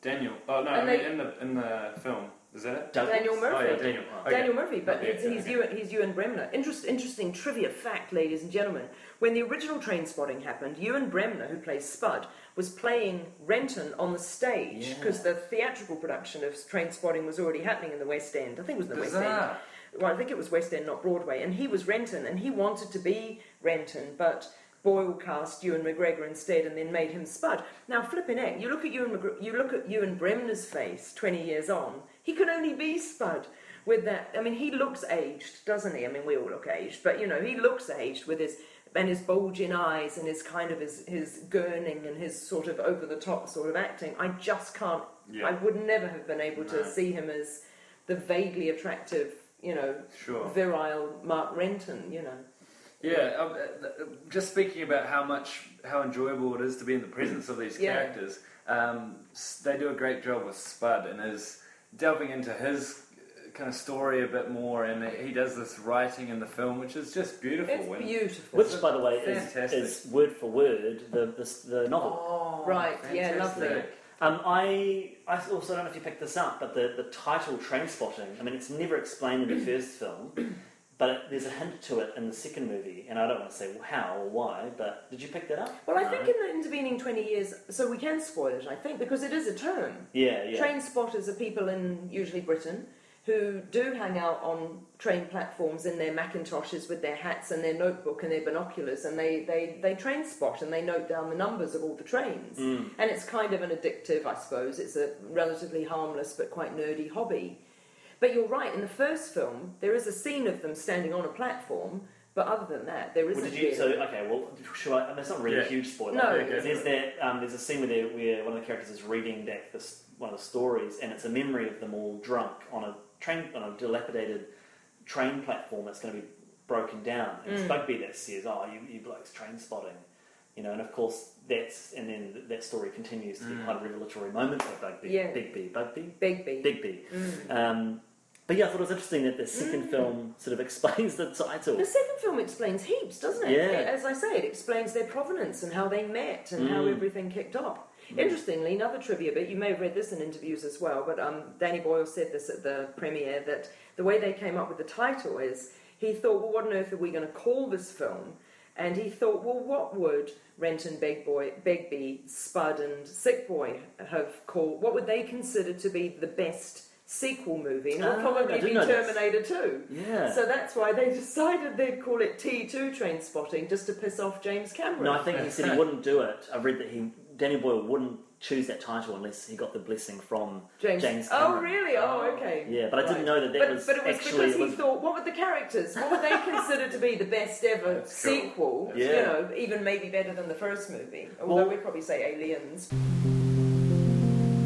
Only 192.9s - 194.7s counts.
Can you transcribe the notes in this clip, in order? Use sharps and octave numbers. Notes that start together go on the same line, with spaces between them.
C3
F3
C3
C3
C3
F3
F3
A#3
A#3
A#3